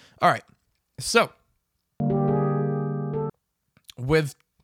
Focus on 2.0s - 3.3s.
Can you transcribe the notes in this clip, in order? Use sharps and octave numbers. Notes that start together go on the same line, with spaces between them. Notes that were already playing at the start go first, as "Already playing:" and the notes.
Already playing: D3 G3 A#3
G4
G#4
A4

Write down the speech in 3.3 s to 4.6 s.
with